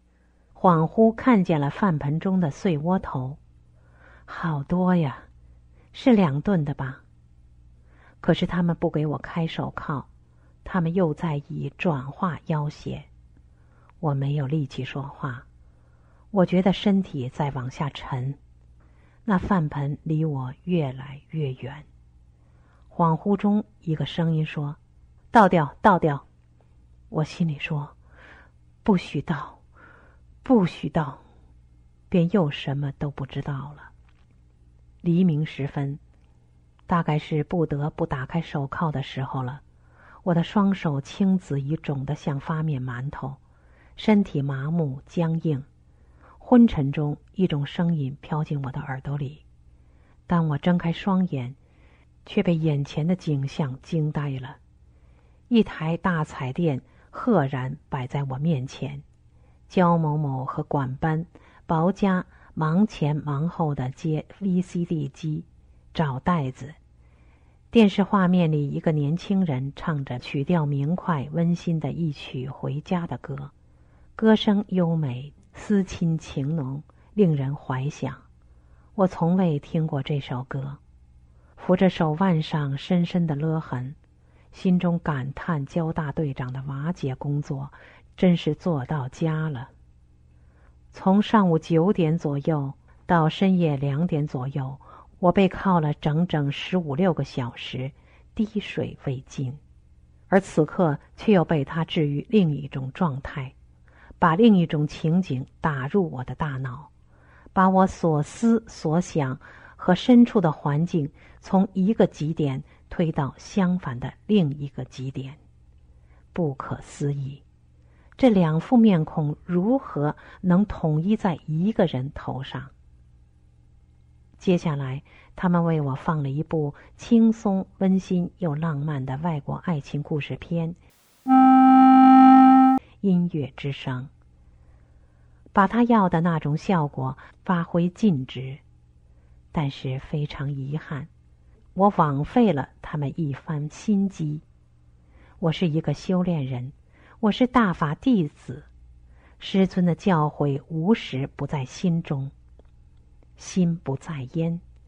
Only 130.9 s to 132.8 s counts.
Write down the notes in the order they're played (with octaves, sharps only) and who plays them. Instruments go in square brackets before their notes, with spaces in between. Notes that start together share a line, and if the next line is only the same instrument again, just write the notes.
[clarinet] C4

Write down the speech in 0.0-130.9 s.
恍惚看见了饭盆中的碎窝头，好多呀！是两顿的吧？可是他们不给我开手铐，他们又在以转化要挟。我没有力气说话，我觉得身体在往下沉，那饭盆离我越来越远。恍惚中，一个声音说：“倒掉，倒掉。”我心里说：“不许倒，不许倒。”便又什么都不知道了。黎明时分，大概是不得不打开手铐的时候了。我的双手青紫已肿得像发面馒头，身体麻木僵硬。昏沉中，一种声音飘进我的耳朵里。当我睁开双眼，却被眼前的景象惊呆了。一台大彩电赫然摆在我面前，焦某某和管班、薄家。忙前忙后的接 VCD 机，找袋子。电视画面里，一个年轻人唱着曲调明快、温馨的一曲回家的歌，歌声优美，思亲情浓，令人怀想。我从未听过这首歌，扶着手腕上深深的勒痕，心中感叹交大队长的瓦解工作，真是做到家了。从上午九点左右到深夜两点左右，我被铐了整整十五六个小时，滴水未进，而此刻却又被他置于另一种状态，把另一种情景打入我的大脑，把我所思所想和身处的环境从一个极点推到相反的另一个极点，不可思议。这两副面孔如何能统一在一个人头上？接下来，他们为我放了一部轻松、温馨又浪漫的外国爱情故事片